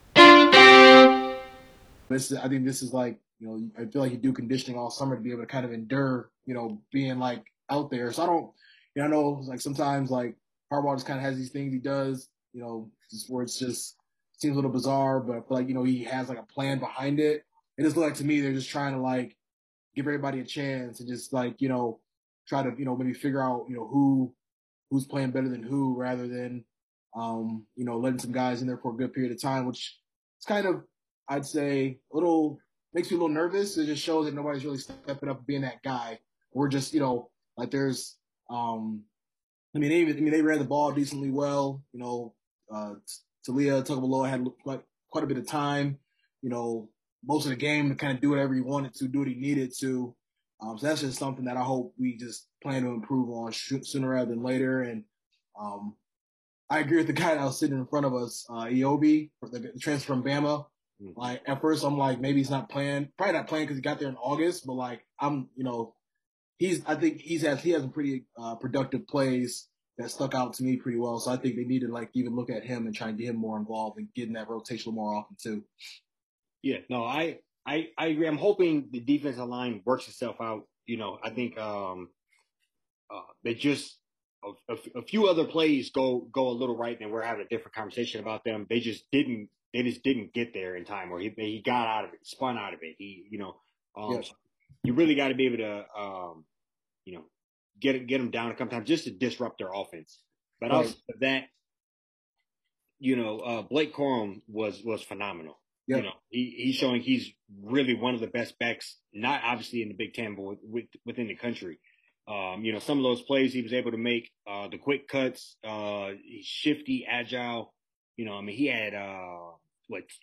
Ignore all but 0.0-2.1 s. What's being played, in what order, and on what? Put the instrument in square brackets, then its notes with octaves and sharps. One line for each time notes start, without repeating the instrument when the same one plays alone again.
[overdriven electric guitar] D4 [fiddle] F4
[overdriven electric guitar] C4 [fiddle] G4